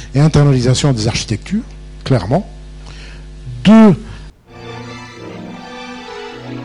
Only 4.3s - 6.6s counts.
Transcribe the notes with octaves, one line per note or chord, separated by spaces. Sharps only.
F2 A#2 A#3 B3 A5 D6
B5 D6 E6 A6 B6 C7
A2 F3 G3 A#3 D#4
B3 G5 A5 D6
G#4 A#4 F#5 A5 B5 E6
B2 C#4 E4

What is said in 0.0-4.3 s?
et internalisation des architectures, clairement. Deux,